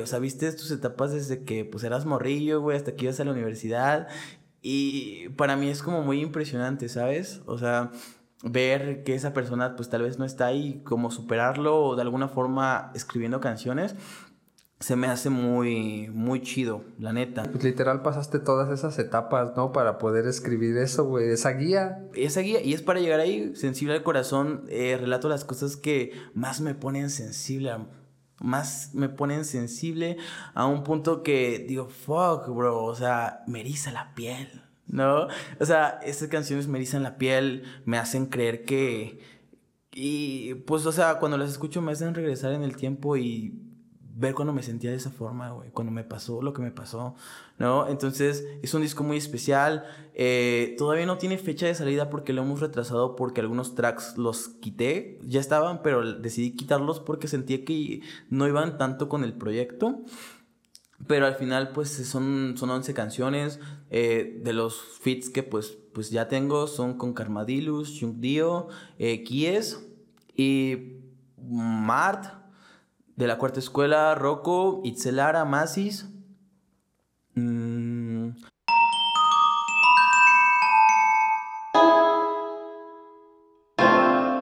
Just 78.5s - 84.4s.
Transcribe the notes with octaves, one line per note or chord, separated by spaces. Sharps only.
A#5
G7
D#6
D6
E7
B5
G6
E7
C#7
A5
C#7
E4 G#4
A3 C4 D4 F4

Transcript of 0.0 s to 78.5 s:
O sea, viste tus etapas desde que pues eras morrillo, güey, hasta que ibas a la universidad. Y para mí es como muy impresionante, ¿sabes? O sea, ver que esa persona pues tal vez no está ahí, como superarlo o de alguna forma escribiendo canciones, se me hace muy, muy chido, la neta. Pues literal pasaste todas esas etapas, ¿no? Para poder escribir eso, güey. Esa guía. esa guía y es para llegar ahí sensible al corazón eh, relato las cosas que más me ponen sensible más me ponen sensible a un punto que digo fuck bro o sea me eriza la piel no o sea estas canciones me erizan la piel me hacen creer que y pues o sea cuando las escucho me hacen regresar en el tiempo y ver cuando me sentía de esa forma, güey, cuando me pasó lo que me pasó, ¿no? Entonces, es un disco muy especial. Eh, todavía no tiene fecha de salida porque lo hemos retrasado porque algunos tracks los quité, ya estaban, pero decidí quitarlos porque sentía que no iban tanto con el proyecto. Pero al final, pues son, son 11 canciones. eh, de los feats que pues, pues ya tengo son con Carmadilus, Jung Dio, eh, Kies y Mart de la cuarta escuela, Rocco, Itzelara, Masis, mm,